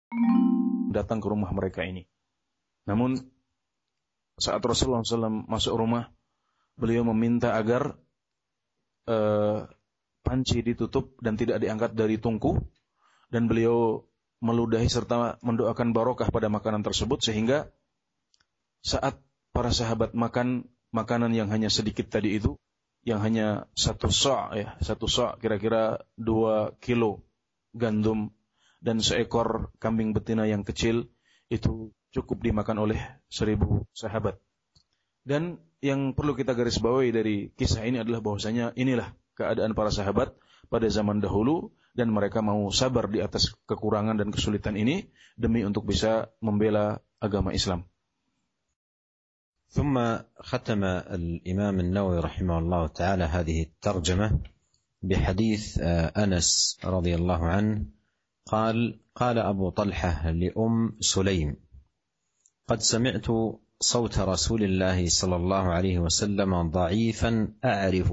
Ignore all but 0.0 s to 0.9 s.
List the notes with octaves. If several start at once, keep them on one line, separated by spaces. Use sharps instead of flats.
A#3
B3
G3
C4
E4